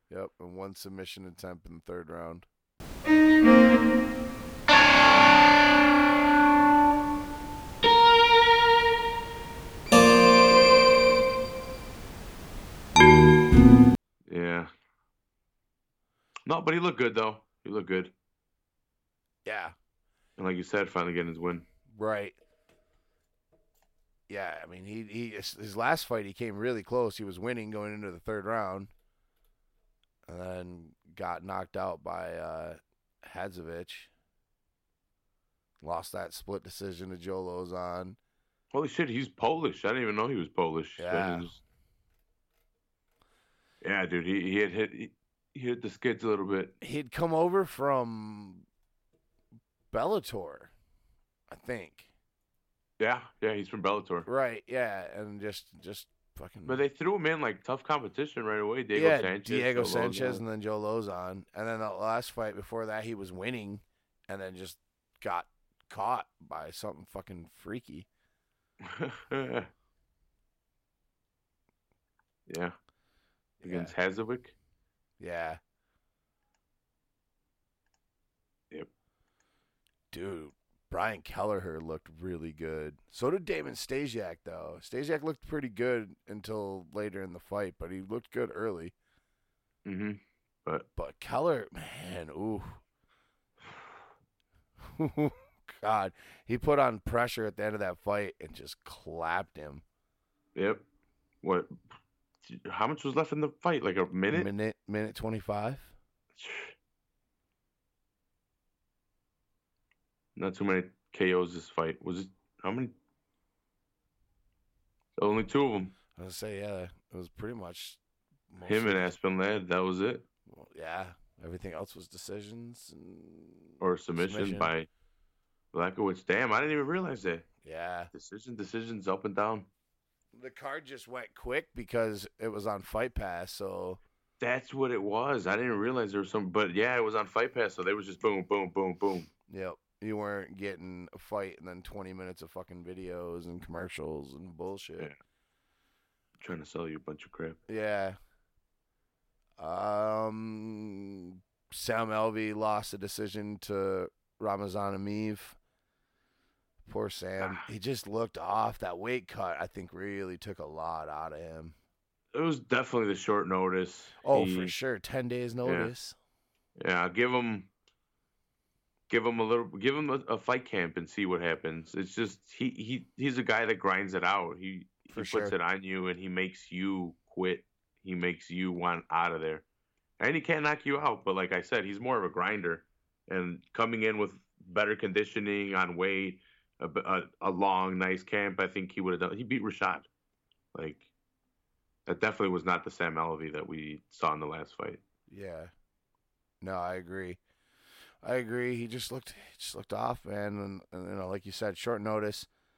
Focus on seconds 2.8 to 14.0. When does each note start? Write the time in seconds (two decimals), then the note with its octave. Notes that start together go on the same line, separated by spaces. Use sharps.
3.05 D#4
3.42 A#3 C4
4.69 D4 C#5
7.84 A#4
9.92 F3 A#3 C5 D5 D7
12.96 D#2 F#4 A5
13.52 D2 A#2 B3 C4